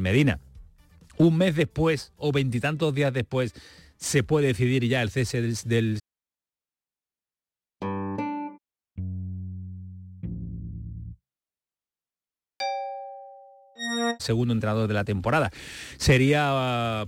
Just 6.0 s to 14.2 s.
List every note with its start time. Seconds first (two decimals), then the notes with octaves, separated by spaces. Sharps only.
7.82 G2
8.18 D4
8.98 F#2
10.23 D1 A1 F3
12.60 C#5 G5
13.78 A#3 A#6